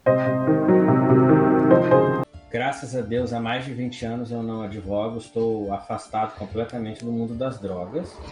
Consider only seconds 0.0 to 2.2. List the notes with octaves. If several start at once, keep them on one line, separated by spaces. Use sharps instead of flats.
C3 C5 D#5
C3
D#3
F#3
C3
C3
D#3
F#3
F3 C5 D#5
C#3 G#4 C5